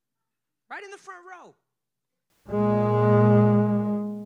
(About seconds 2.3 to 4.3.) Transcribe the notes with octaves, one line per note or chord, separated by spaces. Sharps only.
A#2 G#3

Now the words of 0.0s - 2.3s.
right in the front row.